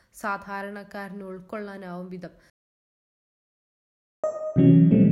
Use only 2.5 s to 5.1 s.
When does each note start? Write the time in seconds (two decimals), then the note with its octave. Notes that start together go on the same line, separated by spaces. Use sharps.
4.24 D#5
4.56 C3 E3 F#3 C#4
4.91 B2 E3 G3 A3 C4